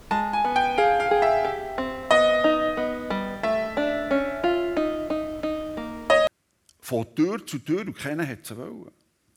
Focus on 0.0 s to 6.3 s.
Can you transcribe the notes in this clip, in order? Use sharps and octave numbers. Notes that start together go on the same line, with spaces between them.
G#3 A5
G#5
B3
G5
G#4 F5
F5
G#4
E5
G4
C4
B3 D#5
D#4
B3
G3
A3 E5
D4
C#4
F4
D#4
D#4
D#4
A#3
C#5 D#5